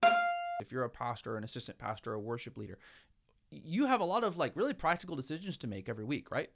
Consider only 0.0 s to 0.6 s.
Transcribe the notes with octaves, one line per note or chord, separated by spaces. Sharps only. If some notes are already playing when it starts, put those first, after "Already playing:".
F5